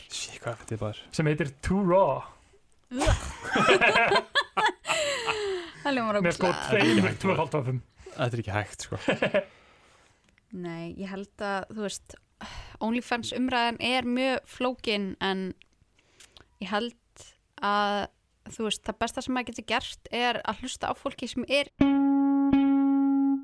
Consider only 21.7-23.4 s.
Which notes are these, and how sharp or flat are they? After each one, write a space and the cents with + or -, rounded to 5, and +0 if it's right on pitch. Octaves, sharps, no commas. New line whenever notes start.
C#4 +0
C#4 -15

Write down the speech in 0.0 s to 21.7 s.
Er sem heitir Too Raw. Það ljómar með sko tveimur tvöfaldtöfum þetta er ekki hægt sko. Nei, ég held að, þú veist, OnlyFans umræðan er mjög flókin en ég held að, þú veist, það besta sem maður getur gert er að hlusta á fólki sem er